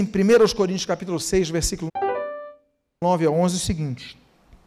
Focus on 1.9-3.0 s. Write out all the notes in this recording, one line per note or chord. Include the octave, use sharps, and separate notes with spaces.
G5
G4
B4
D5